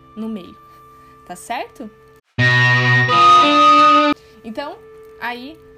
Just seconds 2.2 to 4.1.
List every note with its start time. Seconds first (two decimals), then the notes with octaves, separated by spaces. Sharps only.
2.39 B2 A#6
2.83 A#6
3.09 F4 B4 D#6
3.43 D4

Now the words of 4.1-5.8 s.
Então, aí